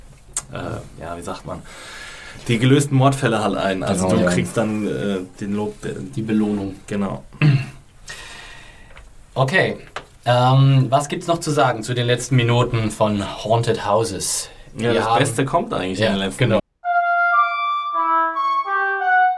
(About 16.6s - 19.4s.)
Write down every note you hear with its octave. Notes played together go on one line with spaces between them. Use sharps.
F5
D6
E4
C#6
G4
F#5